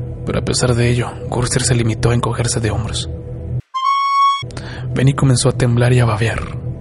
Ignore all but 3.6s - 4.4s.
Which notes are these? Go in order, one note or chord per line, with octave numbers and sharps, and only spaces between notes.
C6
C#6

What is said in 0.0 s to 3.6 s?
pero a pesar de ello, Gurster se limitó a encogerse de hombros.